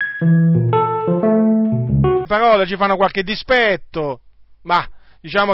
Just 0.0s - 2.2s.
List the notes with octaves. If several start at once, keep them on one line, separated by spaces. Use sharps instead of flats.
G#6
E3
A#2
A4
F3
A3
B2
C#2
F#4